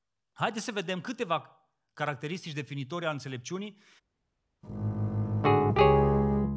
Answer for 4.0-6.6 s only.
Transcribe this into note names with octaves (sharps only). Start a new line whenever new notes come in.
G#1 A2
D3 F#4 G#4
C#2 G#3 G4 G#4 C#5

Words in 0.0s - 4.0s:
Haideți să vedem câteva caracteristici definitorii al înțelepciunii